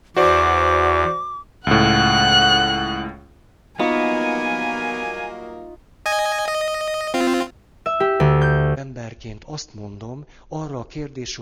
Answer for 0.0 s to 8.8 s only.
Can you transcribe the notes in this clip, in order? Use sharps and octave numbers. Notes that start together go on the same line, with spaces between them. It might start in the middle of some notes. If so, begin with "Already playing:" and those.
E2 F#4 C5 D5 D6
C#2 A2 F#5 F#6
F#3 G3 A#3 B3 D#4 F4 G#5 C#6
D#5 G#5
D#5
C4 F4
E5
G4
D2
G6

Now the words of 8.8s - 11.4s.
emberként azt mondom arra a kérdésre,